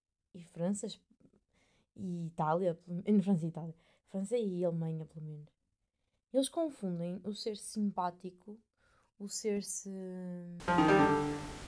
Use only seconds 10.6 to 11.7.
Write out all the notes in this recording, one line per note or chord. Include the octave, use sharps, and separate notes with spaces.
F3
D#3
G3
D3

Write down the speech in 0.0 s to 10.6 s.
e França e Itália, em França e Itália, França e Alemanha, pelo menos, eles confundem o ser simpático, o ser-se